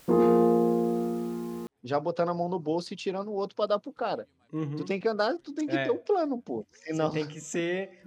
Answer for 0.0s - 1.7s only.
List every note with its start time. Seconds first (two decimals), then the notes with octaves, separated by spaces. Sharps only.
0.08 F3 A#3 F4 G#4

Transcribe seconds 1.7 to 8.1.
já botando a mão no bolso e tirando o outro pra dar pro cara. Uhum. Tu tem que andar, tu tem que É. ter um plano, pô. Senão. Você tem que ser.